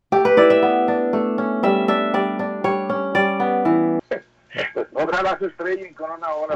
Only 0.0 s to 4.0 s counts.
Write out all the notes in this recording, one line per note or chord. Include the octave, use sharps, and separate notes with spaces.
A3 G4
B4
E4 D5
E5
B3
D4
A3
C#4
G3 E5
D4 E5
G3 D5
D4
G3 C#5
C#4
G3 D5
B3
E3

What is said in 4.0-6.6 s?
Ojalá se estrellen con una hora.